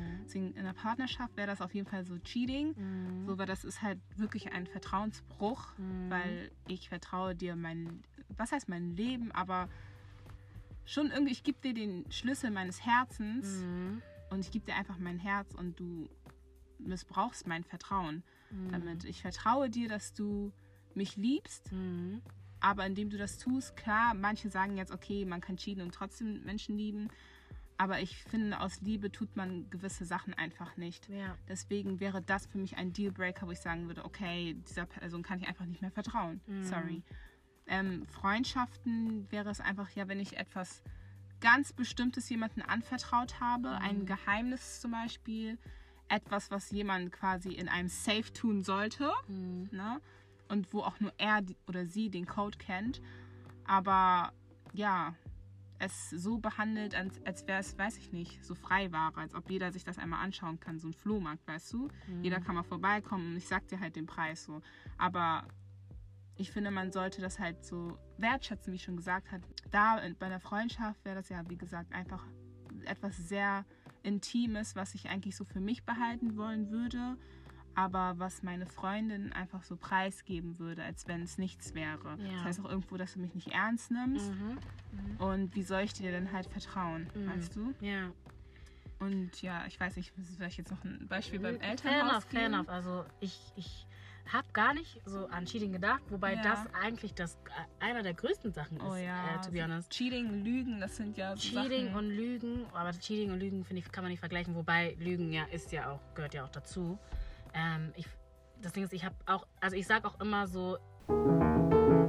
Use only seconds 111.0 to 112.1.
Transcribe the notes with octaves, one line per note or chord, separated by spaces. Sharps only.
D#2 G#4
C#3 E3
D#2
C#3 E3
D#2 A4
C#3 E3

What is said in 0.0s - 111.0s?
Deswegen in einer Partnerschaft wäre das auf jeden Fall so Cheating. So, weil das ist halt wirklich ein Vertrauensbruch, weil ich vertraue dir mein, was heißt mein Leben, aber schon irgendwie, ich gebe dir den Schlüssel meines Herzens und ich gebe dir einfach mein Herz und du missbrauchst mein Vertrauen damit. Ich vertraue dir, dass du mich liebst, Mhm. aber indem du das tust, klar, manche sagen jetzt, okay, man kann cheaten und trotzdem Menschen lieben. Aber ich finde, aus Liebe tut man gewisse Sachen einfach nicht. Ja. Deswegen wäre das für mich ein Dealbreaker, wo ich sagen würde, okay, dieser Person kann ich einfach nicht mehr vertrauen. Sorry. Ähm, Freundschaften wäre es einfach, ja, wenn ich etwas ganz Bestimmtes jemandem anvertraut habe, ein Geheimnis zum Beispiel, etwas, was jemand quasi in einem Safe tun sollte, ne? Und wo auch nur er oder sie den Code kennt, aber ja, es so behandelt, als, als wäre es, weiß ich nicht, so Freiware, als ob jeder sich das einmal anschauen kann, so ein Flohmarkt, weißt du? Jeder kann mal vorbeikommen und ich sag dir halt den Preis so. Aber ich finde, man sollte das halt so wertschätzen, wie ich schon gesagt habe. Da bei der Freundschaft wäre das ja, wie gesagt, einfach etwas sehr Intimes, was ich eigentlich so für mich behalten wollen würde, aber was meine Freundin einfach so preisgeben würde, als wenn es nichts wäre. Ja. Das heißt auch irgendwo, dass du mich nicht ernst nimmst. Mhm. Und wie soll ich dir denn halt vertrauen, weißt du? Ja. Und ja, ich weiß nicht, soll ich jetzt noch ein Beispiel beim Fair Elternhaus enough, fair enough. Also ich, ich habe gar nicht so an Cheating gedacht, wobei Ja. das eigentlich das äh, einer der größten Sachen ist, Oh ja, äh, to be honest. Cheating, Lügen, das sind ja so Cheating Sachen. und Lügen, aber Cheating und Lügen finde ich kann man nicht vergleichen, wobei Lügen ja ist ja auch gehört ja auch dazu. Ähm, ich, das Ding ist, ich habe auch, also ich sage auch immer so